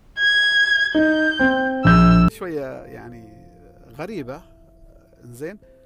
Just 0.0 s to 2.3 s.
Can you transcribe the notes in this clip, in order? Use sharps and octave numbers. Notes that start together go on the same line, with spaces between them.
G#6
D#4 G6
C4
A#1 E6 G6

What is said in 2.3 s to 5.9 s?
شوية يعني غريبة. زين